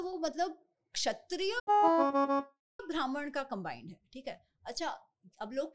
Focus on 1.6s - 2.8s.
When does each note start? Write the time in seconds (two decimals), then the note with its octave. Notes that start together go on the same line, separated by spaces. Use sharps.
1.68 G#4
1.83 E4
1.98 C#4
2.13 C#4
2.28 C#4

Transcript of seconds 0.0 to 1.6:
वो मतलब क्षत्रिय